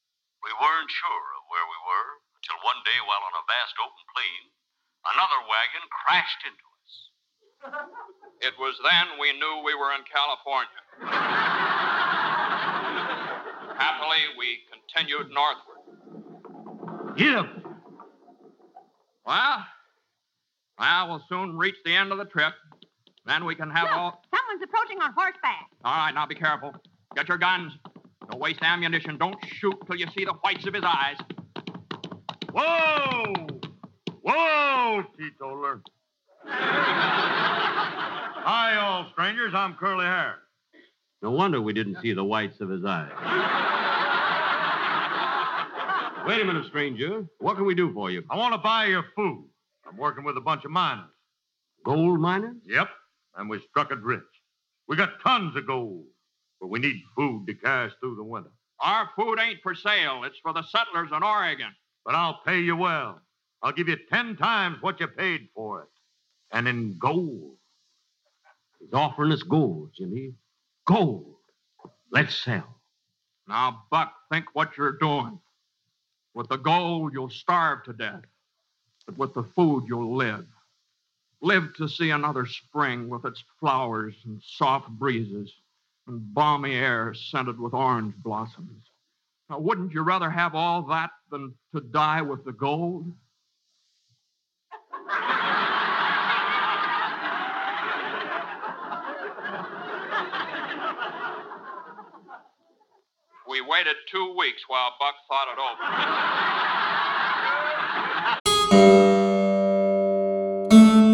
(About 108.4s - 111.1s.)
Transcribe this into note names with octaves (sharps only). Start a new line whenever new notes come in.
G#4
G2
A3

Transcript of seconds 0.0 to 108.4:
We weren't sure of where we were until one day, while on a vast open plain, another wagon crashed into us. It was then we knew we were in California. Happily, we continued northward. Yep. Well, well, we'll soon reach the end of the trip. Then we can have Look, all. someone's approaching on horseback. All right, now be careful. Get your guns. Don't waste ammunition. Don't shoot till you see the whites of his eyes. Whoa! Whoa, teetotaler. Hi, all strangers. I'm Curly Hair. No wonder we didn't see the whites of his eyes. Wait a minute, stranger. What can we do for you? I want to buy your food. I'm working with a bunch of miners. Gold miners? Yep, and we struck it rich. We got tons of gold, but we need food to us through the winter. Our food ain't for sale. It's for the settlers in Oregon. But I'll pay you well. I'll give you ten times what you paid for it. And in gold. He's offering us gold, Jimmy. Gold. Let's sell. Now, Buck, think what you're doing. With the gold, you'll starve to death. But with the food, you'll live. Live to see another spring with its flowers and soft breezes and balmy air scented with orange blossoms. Now, wouldn't you rather have all that than to die with the gold? We waited two weeks while Buck thought it over.